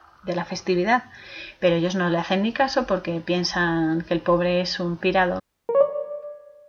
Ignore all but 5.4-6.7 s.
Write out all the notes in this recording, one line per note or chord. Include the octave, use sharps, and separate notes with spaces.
A#4
C#5
D5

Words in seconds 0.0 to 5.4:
de la festividad. Pero ellos no le hacen ni caso porque piensan que el pobre es un pirado,